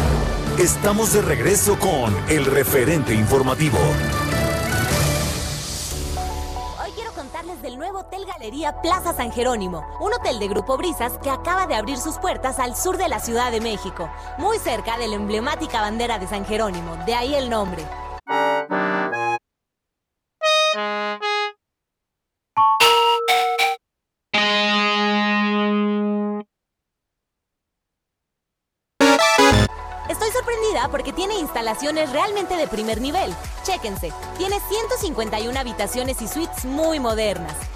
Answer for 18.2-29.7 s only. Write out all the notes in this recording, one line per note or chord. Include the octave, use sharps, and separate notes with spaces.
D3 G3 C#4 G4 F#5 A#5
C3 D#3 F#3 A#3 B3 D4
A#2 G#5
D#5
G#3
G#4
A5 C#6
A#4 A#5 E6
F#5
G5
G#3 D#5
C#4 D4 A#4
E5 A5 D6
C#4 G#4 B4
B1 G#2 A6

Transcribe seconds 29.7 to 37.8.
Estoy sorprendida porque tiene instalaciones realmente de primer nivel. Chéquense, tiene 151 habitaciones y suites muy modernas,